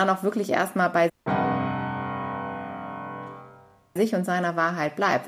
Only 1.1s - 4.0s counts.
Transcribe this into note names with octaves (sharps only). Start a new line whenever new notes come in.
F1 G2 D#5 F#5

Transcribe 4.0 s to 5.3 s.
sich und seiner Wahrheit bleibt.